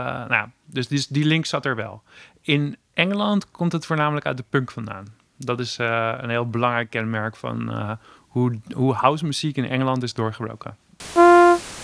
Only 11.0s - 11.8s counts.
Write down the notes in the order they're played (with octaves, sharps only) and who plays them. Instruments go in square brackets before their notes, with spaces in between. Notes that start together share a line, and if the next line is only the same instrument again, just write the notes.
[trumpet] F4